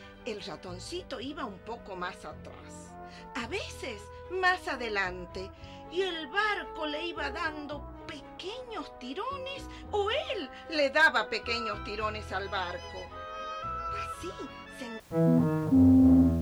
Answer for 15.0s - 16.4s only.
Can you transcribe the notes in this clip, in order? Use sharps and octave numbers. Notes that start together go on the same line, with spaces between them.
E3
B3
D#3
F#2 C4
E2